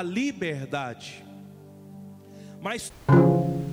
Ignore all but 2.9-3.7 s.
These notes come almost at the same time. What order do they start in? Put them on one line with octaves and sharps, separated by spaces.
C#3 F3 E3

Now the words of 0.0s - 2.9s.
liberdade. Mas